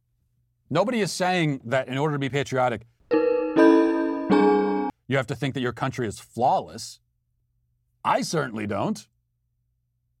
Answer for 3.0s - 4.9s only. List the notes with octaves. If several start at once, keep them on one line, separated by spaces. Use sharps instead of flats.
D#4 A#4 B4
C#4 E4 A4 D#5 B5 G6
G3 C4 D4 G#4 G#5 A#5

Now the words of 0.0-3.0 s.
Nobody is saying that in order to be patriotic,